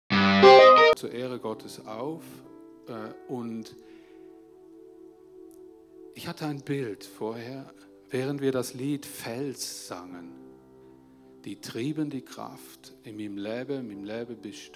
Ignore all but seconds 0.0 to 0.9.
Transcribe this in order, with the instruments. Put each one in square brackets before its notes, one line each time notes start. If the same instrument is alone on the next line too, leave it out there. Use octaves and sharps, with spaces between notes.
[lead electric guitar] G2
[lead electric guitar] C4 C5 [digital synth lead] G4
[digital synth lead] D#5
[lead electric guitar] A#4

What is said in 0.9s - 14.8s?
zur Ehre Gottes auf äh, und ich hatte ein Bild vorher, während wir das Lied Fels sangen. Die trieben die Kraft in meinem Leben, in meinem Leben bist